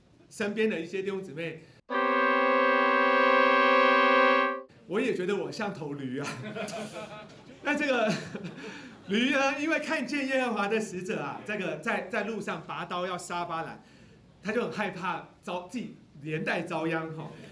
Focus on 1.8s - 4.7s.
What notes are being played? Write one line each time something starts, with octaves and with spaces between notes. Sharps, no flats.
B3 C4 G4 C5 C#5